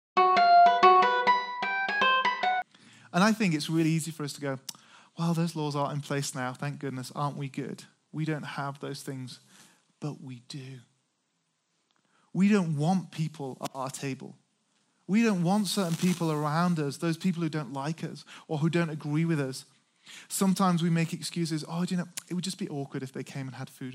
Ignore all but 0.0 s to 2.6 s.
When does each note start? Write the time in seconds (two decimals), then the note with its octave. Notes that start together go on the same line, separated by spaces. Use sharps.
0.17 F#4
0.37 F5
0.66 B4
0.83 F#4
1.02 B4
1.27 B5
1.62 G5
1.88 G#5
2.01 C5
2.25 B5
2.43 F#5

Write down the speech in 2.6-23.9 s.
And I think it's really easy for us to go, well, those laws aren't in place now. Thank goodness. Aren't we good? We don't have those things, but we do. We don't want people at our table. We don't want certain people around us, those people who don't like us or who don't agree with us. Sometimes we make excuses. Oh, do you know, it would just be awkward if they came and had food